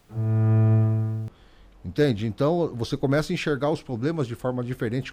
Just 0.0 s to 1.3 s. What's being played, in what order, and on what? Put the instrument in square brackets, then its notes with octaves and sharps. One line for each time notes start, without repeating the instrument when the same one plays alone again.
[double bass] A2